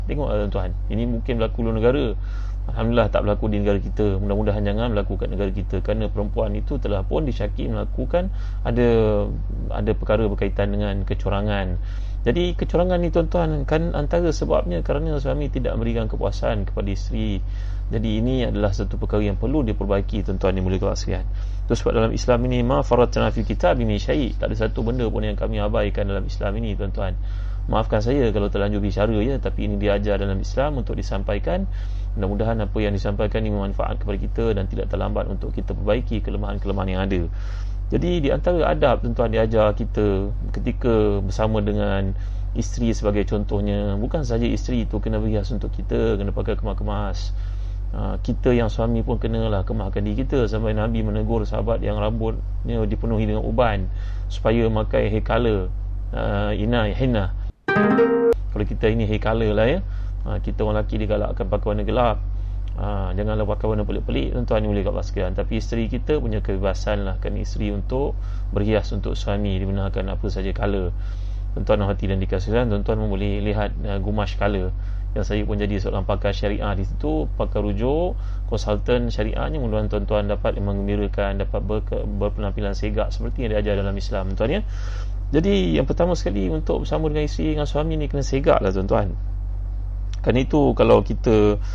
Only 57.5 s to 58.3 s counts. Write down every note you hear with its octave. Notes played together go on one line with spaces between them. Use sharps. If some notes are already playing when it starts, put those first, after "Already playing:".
G4
G#3
A#3
C4
A#4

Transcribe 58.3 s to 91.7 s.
kalau kita ini hair color lah ya. Ha, kita orang lelaki digalakkan pakai warna gelap. Ha, janganlah pakai warna pelik-pelik tuan-tuan boleh kat baskeran tapi isteri kita punya kebebasan lah. Kan isteri untuk berhias untuk suami dibenarkan apa saja color tuan-tuan hati dan dikasihkan tuan-tuan boleh lihat uh, gumash color yang saya pun jadi seorang pakar syariah di situ pakar rujuk konsultan syariahnya. Mudah-mudahan tuan-tuan dapat mengembirakan dapat ber, berpenampilan segak seperti yang diajar dalam Islam tuan ya jadi yang pertama sekali untuk bersama dengan isteri dengan suami ni kena segak lah tuan-tuan. Kan itu kalau kita